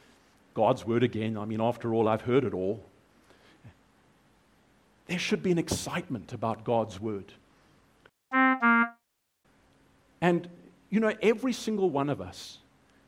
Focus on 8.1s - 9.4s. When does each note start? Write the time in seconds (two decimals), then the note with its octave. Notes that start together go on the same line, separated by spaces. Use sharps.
8.32 C4
8.62 A#3